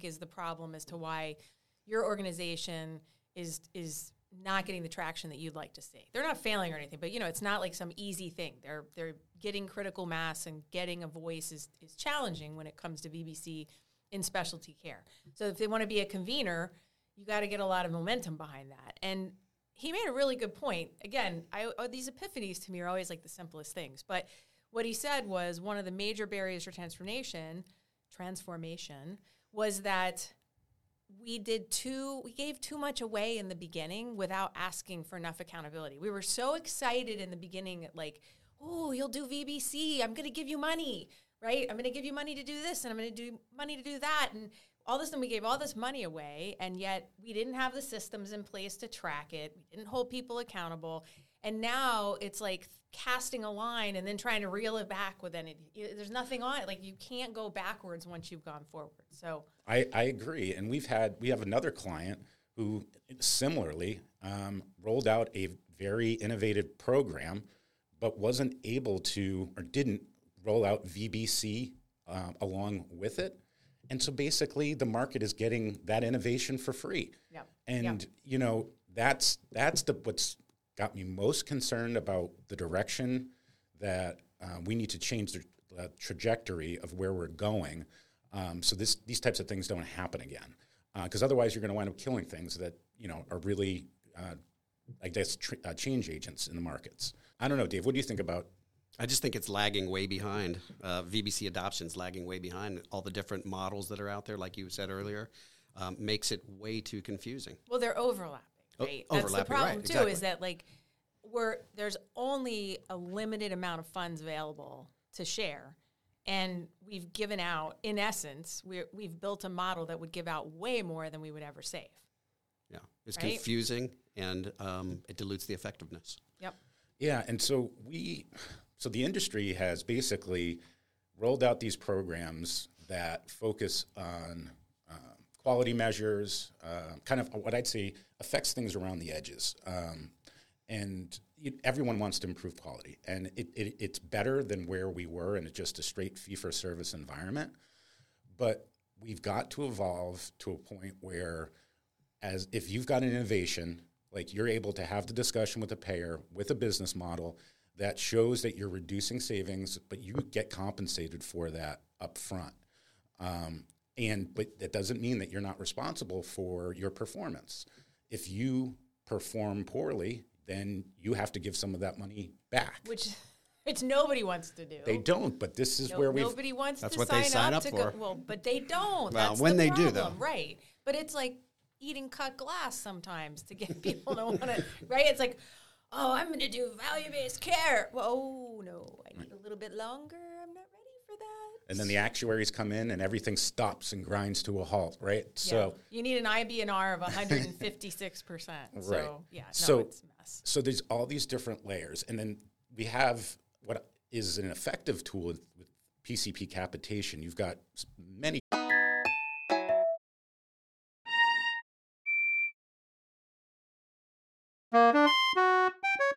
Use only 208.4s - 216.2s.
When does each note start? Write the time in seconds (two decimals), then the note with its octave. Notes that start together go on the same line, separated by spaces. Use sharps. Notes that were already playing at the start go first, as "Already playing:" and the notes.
208.52 B3 D#4 B4
208.70 G#6 A6 B6
209.05 A5 D#7 E7
209.50 F#3 E4 G#5
209.69 E5
211.08 A#5
212.06 D7
214.73 A#3
214.94 D4
215.06 C6
215.36 F#4
215.83 G5
216.00 C#5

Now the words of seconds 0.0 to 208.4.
is the problem as to why your organization is is not getting the traction that you'd like to see. They're not failing or anything, but you know, it's not like some easy thing. They're they're getting critical mass and getting a voice is is challenging when it comes to VBC in specialty care. So if they want to be a convener, you got to get a lot of momentum behind that. And he made a really good point. Again, I, oh, these epiphanies to me are always like the simplest things. But what he said was one of the major barriers for transformation, transformation, was that we did too we gave too much away in the beginning without asking for enough accountability. We were so excited in the beginning like, "Oh, you'll do VBC. I'm going to give you money." Right? I'm going to give you money to do this and I'm going to do money to do that and all this and we gave all this money away and yet we didn't have the systems in place to track it. We didn't hold people accountable. And now it's like casting a line and then trying to reel it back with any there's nothing on it. Like you can't go backwards once you've gone forward. So I, I agree. And we've had, we have another client who similarly um, rolled out a very innovative program, but wasn't able to or didn't roll out VBC uh, along with it. And so basically, the market is getting that innovation for free. Yep. And Yep. you know that's that's the what's got me most concerned about the direction that uh, we need to change the uh, trajectory of where we're going. Um, so this these types of things don't happen again. Because otherwise, you're going to wind up killing things that you know are really uh, I guess, tr- uh, change agents in the markets. I don't know, Dave. What do you think about? I just think it's lagging way behind. Uh, VBC adoption's lagging way behind. All the different models that are out there, like you said earlier, um, makes it way too confusing. Well, they're overlapping, Oh, right? That's the problem right, too. exactly. Is that like we're there's only a limited amount of funds available to share, and we've given out, in essence, we we've built a model that would give out way more than we would ever save. Yeah, it's Right? confusing and um, it dilutes the effectiveness. Yep. Yeah, and so we, so the industry has basically rolled out these programs that focus on um, quality measures, uh, kind of what I'd say affects things around the edges. Um, and it, everyone wants to improve quality, and it, it, it's better than where we were in just a straight fee for service environment. But we've got to evolve to a point where, as if you've got an innovation, like you're able to have the discussion with the payer with a business model that shows that you're reducing savings, but you get compensated for that up front. Um, and but that doesn't mean that you're not responsible for your performance. If you perform poorly, then you have to give some of that money back. Which which nobody wants to do. They don't, but this is No- where we nobody wants That's to what they sign, sign up, up to for. go. Well, but they don't. Well, That's when the they do, though. right? But it's like eating cut glass sometimes to get people to want to. Right? It's like, oh, I'm going to do value based care. Well, oh no, I need a little bit longer. I'm not ready for that. and then the actuaries come in and everything stops and grinds to a halt, right? So you need an IBNR of 156 percent. So Right. yeah, no, So- it's a mess. So there's all these different layers, and then we have what is an effective tool with with PCP capitation. You've got many